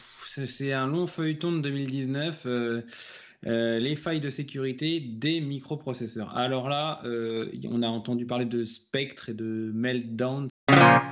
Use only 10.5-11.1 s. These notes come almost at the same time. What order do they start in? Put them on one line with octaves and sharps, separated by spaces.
C#3 F#3 F3 A#2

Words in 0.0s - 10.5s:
c'est un long feuilleton de 2019. les failles de sécurité des microprocesseurs. Alors là, on a entendu parler de Spectre et de Meltdown.